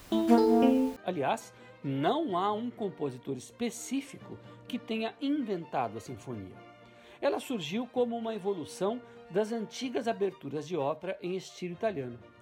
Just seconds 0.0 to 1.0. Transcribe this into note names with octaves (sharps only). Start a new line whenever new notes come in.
A3 E4
A#3
A4
A#3
C4